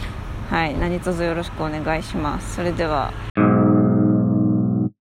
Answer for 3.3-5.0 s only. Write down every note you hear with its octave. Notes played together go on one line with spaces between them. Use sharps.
B1 G#2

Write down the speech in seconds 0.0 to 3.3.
はい何卒よろしくお願いします。それでは